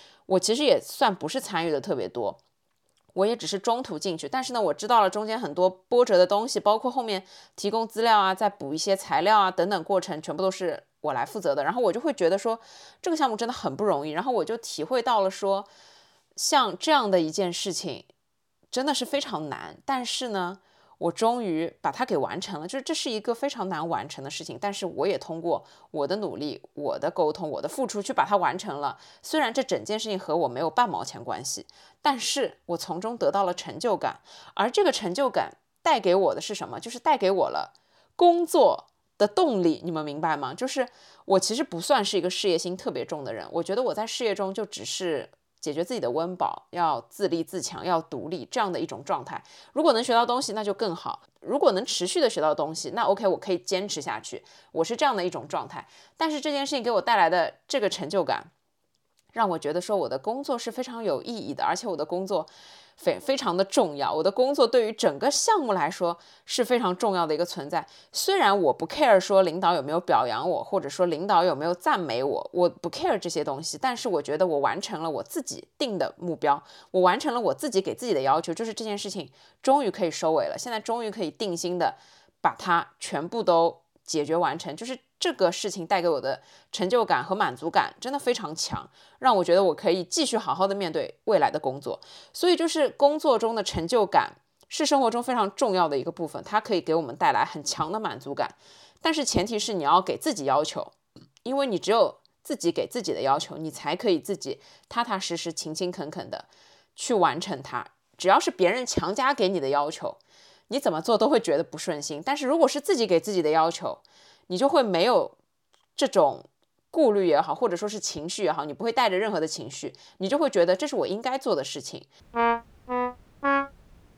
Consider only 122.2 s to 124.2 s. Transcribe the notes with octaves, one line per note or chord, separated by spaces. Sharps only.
A#3
B3
C#4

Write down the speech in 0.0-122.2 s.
我其实也算不是参与的特别多。我也只是中途进去，但是呢，我知道了中间很多波折的东西，包括后面提供资料啊，再补一些材料啊等等过程，全部都是我来负责的。然后我就会觉得说，这个项目真的很不容易。然后我就体会到了说，像这样的一件事情，真的是非常难。但是呢。我终于把它给完成了，就是这是一个非常难完成的事情，但是我也通过我的努力、我的沟通、我的付出去把它完成了。虽然这整件事情和我没有半毛钱关系，但是我从中得到了成就感，而这个成就感带给我的是什么？就是带给我了工作的动力。你们明白吗？就是我其实不算是一个事业心特别重的人，我觉得我在事业中就只是。解决自己的温饱，要自立自强，要独立，这样的一种状态。如果能学到东西，那就更好；如果能持续的学到东西，那 OK，我可以坚持下去。我是这样的一种状态。但是这件事情给我带来的这个成就感，让我觉得说我的工作是非常有意义的，而且我的工作。非非常的重要，我的工作对于整个项目来说是非常重要的一个存在。虽然我不 care 说领导有没有表扬我，或者说领导有没有赞美我，我不 care 这些东西，但是我觉得我完成了我自己定的目标，我完成了我自己给自己的要求，就是这件事情 终于可以收尾了。现在终于可以定心的把它全部都解决完成，就是。这个事情带给我的成就感和满足感真的非常强，让我觉得我可以继续好好的面对未来的工作。所以，就是工作中的成就感是生活中非常重要的一个部分，它可以给我们带来很强的满足感。但是，前提是你要给自己要求，因为你只有自己给自己的要求，你才可以自己踏踏实实、勤勤恳恳的去完成它。只要是别人强加给你的要求，你怎么做都会觉得不顺心。但是如果是自己给自己的要求，你就会没有这种顾虑也好，或者说是情绪也好，你不会带着任何的情绪，你就会觉得这是我应该做的事情，